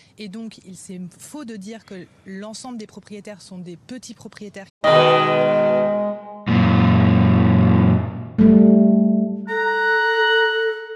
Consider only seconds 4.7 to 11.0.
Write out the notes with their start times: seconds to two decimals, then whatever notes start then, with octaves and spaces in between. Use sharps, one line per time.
4.84 B2 D#3 G#3 D#5
6.48 F#2 A#2
8.39 G3 A3
9.49 A4 A#5 F#6